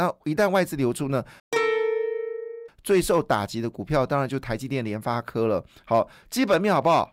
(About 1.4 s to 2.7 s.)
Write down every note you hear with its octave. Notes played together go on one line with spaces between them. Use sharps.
A4 A#4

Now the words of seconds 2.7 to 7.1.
最受打击的股票当然就台积电、联发科了。好，基本面好不好？